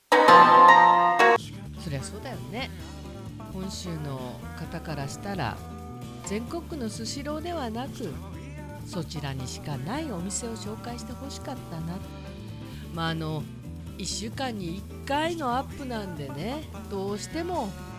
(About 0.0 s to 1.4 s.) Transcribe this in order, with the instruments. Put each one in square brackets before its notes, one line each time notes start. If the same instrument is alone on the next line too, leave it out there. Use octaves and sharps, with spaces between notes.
[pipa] B3 C#4 D#4
[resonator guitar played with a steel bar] F3 F4 A5 [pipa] C4
[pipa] A#5
A#3 F#4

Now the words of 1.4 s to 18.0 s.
そりゃそうだよね。本州の方からしたら全国区のスシローではなくそちらにしかないお店を紹介してほしかったな。まああの 1週間に1回のアップなんでねどうしても